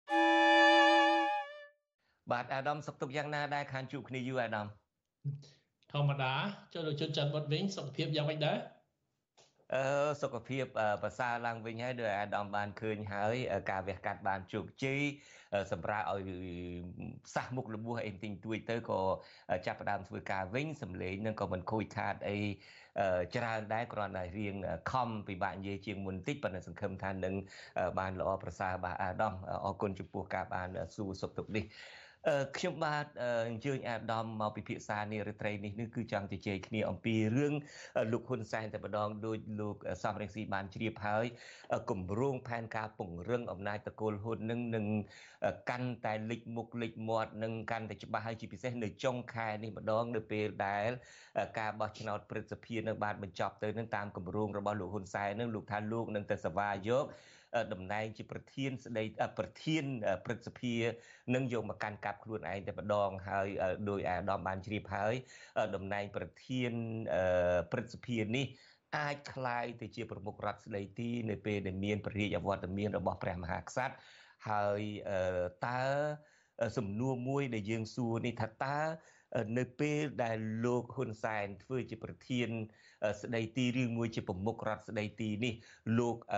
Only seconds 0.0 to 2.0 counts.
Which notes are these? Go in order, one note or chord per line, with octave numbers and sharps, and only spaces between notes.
E4 D5 G#5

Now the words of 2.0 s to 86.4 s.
បាទអាដាមសុខទុក្ខយ៉ាងណាដែរខានជួបគ្នាយូរអាដាមធម្មតាចូលលោកជុនច័ន្ទបុតវិញសុខភាពយ៉ាងម៉េចដែរអឺសុខភាពប្រសើរឡើងវិញហើយដោយអាដាមបានឃើញហើយការវះកាត់បានជោគជ័យសម្រាប់ឲ្យសះមុខលបួសអីទិញទួយទៅក៏ចាប់ផ្ដើមធ្វើការវិញសម្លេងនឹងក៏មិនខូចខាតអីច្រើនដែរគ្រាន់តែរៀងខំពិបាកនិយាយជាងមុនតិចប៉ុន្តែសង្ឃឹមថានឹងបានល្អប្រសើរបាទអាដាមអរគុណចំពោះការបានសួរសុខទុក្ខនេះខ្ញុំបាទអញ្ជើញអាដាមមកពិភាក្សានារីត្រីនេះនេះគឺចង់ជជែកគ្នាអំពីរឿងលោកហ៊ុនសែនតែម្ដងដោយលោកសំរងស៊ីបានជ្រាបហើយគម្រោងផែនការពង្រឹងអំណាចតកូលហ៊ុននឹងនឹងកាន់តែលេចមុខលេចមាត់នឹងកាន់តែច្បាស់ហើយជាពិសេសនៅចុងខែនេះម្ដងនៅពេលដែលការបោះឆ្នោតព្រឹទ្ធសភានឹងបានបញ្ចប់ទៅនឹងតាមគម្រោងរបស់លោកហ៊ុនសែននឹងលោកថាលោកនឹងទៅសវាយកតំណែងជាប្រធានស្ដីប្រធានព្រឹទ្ធសភានឹងយកមកកាន់កាប់ខ្លួនឯងតែម្ដងហើយដោយអាដាមបានជ្រាបហើយតំណែងប្រធានព្រឹទ្ធសភានេះអាចคล้ายទៅជាប្រមុខរដ្ឋស្ដីទីនៅពេលដែលមានព្រះរាជអវត្តមានរបស់ព្រះមហាក្សត្រហើយតើសំណួរមួយដែលយើងសួរនេះថាតើនៅពេលដែលលោកហ៊ុនសែនធ្វើជាប្រធានស្ដីទីរឿងមួយជាប្រមុខរដ្ឋស្ដីទីនេះលោក